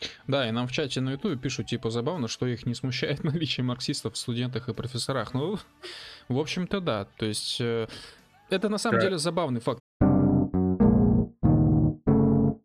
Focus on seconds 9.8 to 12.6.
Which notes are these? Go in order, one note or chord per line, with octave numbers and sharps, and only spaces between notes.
F#1 C3 G3 D4
F#2
F1 A#1 G#3 A#3
G1 C#2 A#2 D#3
G1 C#3 A3